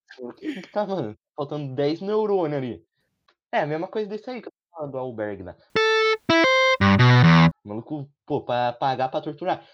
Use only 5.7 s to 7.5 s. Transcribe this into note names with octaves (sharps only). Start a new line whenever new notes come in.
A4
E4
C5
G2
B2
E2